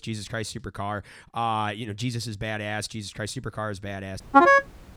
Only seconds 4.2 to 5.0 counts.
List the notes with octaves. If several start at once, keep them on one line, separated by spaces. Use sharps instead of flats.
C#4
F4
C#5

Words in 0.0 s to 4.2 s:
Jesus Christ Supercar. Uh, you know, Jesus is badass. Jesus Christ Supercar is badass.